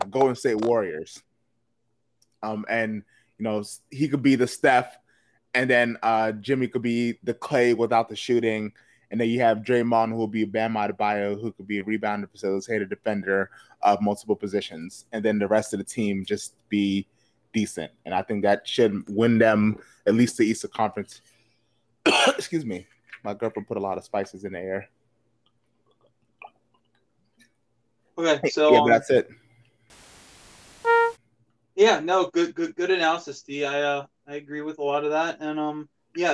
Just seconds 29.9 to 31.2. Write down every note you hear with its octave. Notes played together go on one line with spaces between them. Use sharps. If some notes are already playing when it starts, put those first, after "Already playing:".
A#4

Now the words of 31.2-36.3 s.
Yeah, no, good, good, good analysis, D. I, uh, I agree with a lot of that, and um, yeah.